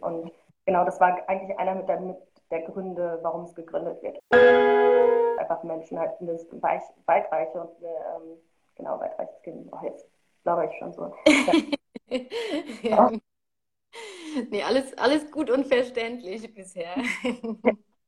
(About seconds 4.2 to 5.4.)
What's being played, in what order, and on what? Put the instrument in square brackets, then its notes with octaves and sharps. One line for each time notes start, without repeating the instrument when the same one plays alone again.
[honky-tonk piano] B3 F5 G#6 [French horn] G#4
[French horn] A#4